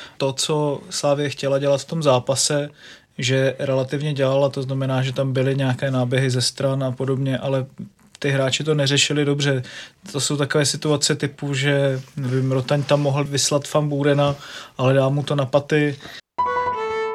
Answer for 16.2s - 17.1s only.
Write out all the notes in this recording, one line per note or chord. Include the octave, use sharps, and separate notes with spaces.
B5
B4 C#6
B5
B5
A4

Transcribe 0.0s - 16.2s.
to, co Slávě chtěla dělat v tom zápase, že relativně dělala, to znamená, že tam byly nějaké náběhy ze stran a podobně, ale ty hráči to neřešili dobře. To jsou takové situace typu, že nevím, Rotaň tam mohl vyslat Famburena, ale dá mu to na paty